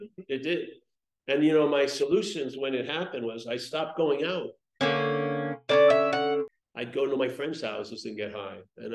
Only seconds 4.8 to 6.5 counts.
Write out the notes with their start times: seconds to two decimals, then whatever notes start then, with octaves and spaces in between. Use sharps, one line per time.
4.81 D3 A#3 C#4
5.69 D3 A#3 C#4 D5
5.90 E5
6.13 F#5